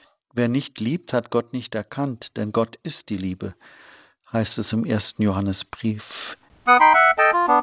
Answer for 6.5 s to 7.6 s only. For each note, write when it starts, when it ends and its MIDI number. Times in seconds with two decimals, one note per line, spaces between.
6.67 6.77 59
6.67 6.77 78
6.67 6.77 87
6.80 6.93 63
6.80 6.93 79
6.80 6.93 83
6.80 6.93 84
6.94 7.11 76
6.94 7.11 78
7.18 7.31 69
7.18 7.31 75
7.18 7.31 79
7.18 7.31 81
7.33 7.46 65
7.48 7.59 59
7.48 7.59 62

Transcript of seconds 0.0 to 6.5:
Wer nicht liebt, hat Gott nicht erkannt, denn Gott ist die Liebe, heißt es im ersten Johannesbrief,